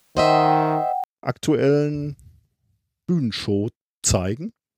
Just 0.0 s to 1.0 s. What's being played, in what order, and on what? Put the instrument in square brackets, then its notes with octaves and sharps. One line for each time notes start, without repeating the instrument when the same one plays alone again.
[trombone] D#3 [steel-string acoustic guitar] C5 D#5 E5 [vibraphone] F#5 G5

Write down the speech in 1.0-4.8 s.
aktuellen Bühnenshow zeigen.